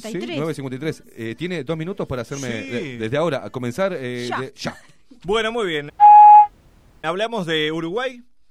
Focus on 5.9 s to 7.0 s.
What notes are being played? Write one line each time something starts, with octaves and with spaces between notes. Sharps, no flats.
G#5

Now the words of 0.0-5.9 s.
Sí, 9.53. Eh, Tiene dos minutos para hacerme, Sí. de- desde ahora, a comenzar. eh, Ya. de- ya. Bueno, muy bien.